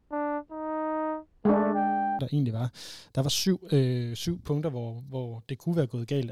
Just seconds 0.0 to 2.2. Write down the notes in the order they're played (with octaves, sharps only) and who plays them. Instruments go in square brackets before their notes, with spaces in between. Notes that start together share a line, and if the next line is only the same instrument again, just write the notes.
[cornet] D4
D#4
[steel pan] G#3 D4 [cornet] A3
[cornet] G5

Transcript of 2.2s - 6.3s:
der egentlig var. Der var syv, øh, syv punkter, hvor, hvor det kunne være gået galt.